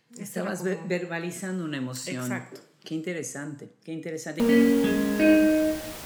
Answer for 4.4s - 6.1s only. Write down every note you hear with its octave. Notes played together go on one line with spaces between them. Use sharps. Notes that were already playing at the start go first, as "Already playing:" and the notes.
Already playing: A#3 A#4
C#4
G#3
D#4